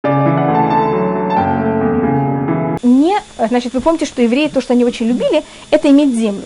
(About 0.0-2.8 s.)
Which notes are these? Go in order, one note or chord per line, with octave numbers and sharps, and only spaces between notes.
C#3 D5
D5
E3
F#5
D2
A5
D3 A5
F#3
F#3
A5
F#1 G5
A3
E2
C#3
E1
E3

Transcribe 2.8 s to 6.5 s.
не... Значит, вы помните, что евреи, то, что они очень любили, это иметь землю